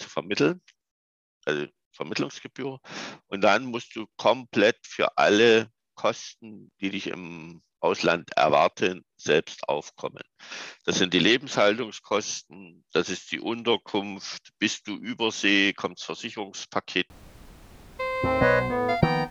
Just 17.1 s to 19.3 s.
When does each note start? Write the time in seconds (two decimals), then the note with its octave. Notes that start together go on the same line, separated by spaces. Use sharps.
18.00 C5
18.23 D#2 A2 C4
18.41 B1 B2 B3 B4 C#5 D#5
18.69 A2 B3
18.89 F5
19.02 D#3 F3 A#3 B3 G5 A#5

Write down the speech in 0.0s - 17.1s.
zu vermitteln. Also Vermittlungsgebühr. Und dann musst du komplett für alle Kosten, die dich im Ausland erwarten, selbst aufkommen. Das sind die Lebenshaltungskosten, das ist die Unterkunft. Bist du übersee, kommt das Versicherungspaket